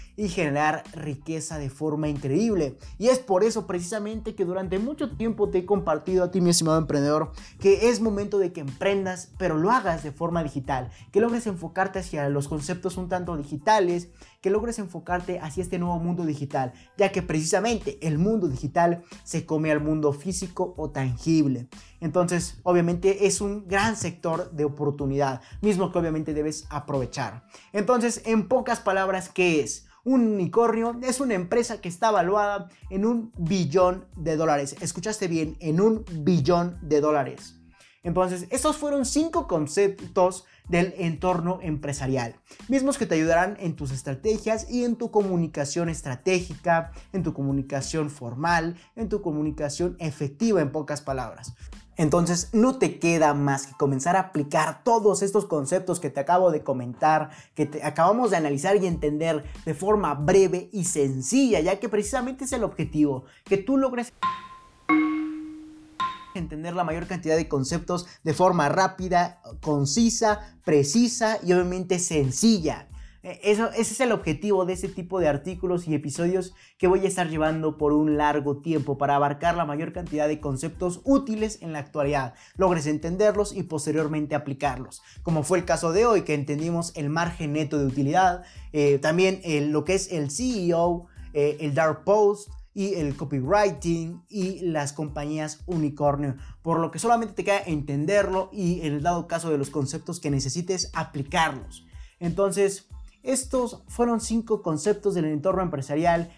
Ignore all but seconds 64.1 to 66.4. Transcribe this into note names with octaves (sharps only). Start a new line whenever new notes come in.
C6
D#4
C6